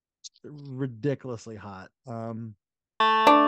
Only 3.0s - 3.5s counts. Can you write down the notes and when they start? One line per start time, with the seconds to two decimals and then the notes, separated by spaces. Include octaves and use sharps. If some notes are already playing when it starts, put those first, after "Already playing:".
Already playing: A3
3.27 D4